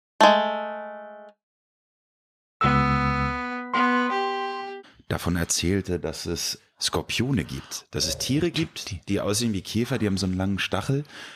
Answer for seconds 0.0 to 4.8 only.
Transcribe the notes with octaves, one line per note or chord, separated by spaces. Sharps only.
G#3 A3
C#2 B3 E6
B3 C6
G4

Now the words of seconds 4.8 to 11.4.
davon erzählte, dass es Skorpione gibt, dass es Tiere gibt, die aussehen wie Käfer, die haben so einen langen Stachel